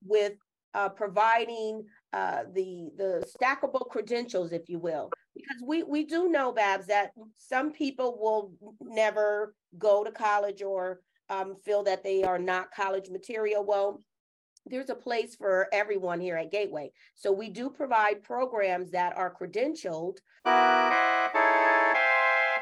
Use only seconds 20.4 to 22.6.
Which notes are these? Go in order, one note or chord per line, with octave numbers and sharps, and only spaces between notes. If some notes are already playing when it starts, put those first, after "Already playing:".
B3 E4 F#4 A#4 D6 F#6
E4 C5 D#5 E5 F#5 D6
D#4 E4 G#4 A4 C#5 A5
C5 E5 F5 G5 G#5 C6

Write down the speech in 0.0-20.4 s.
with uh, providing uh, the the stackable credentials, if you will, because we we do know, Babz, that some people will never go to college or um, feel that they are not college material. Well, there's a place for everyone here at Gateway. So we do provide programs that are credentialed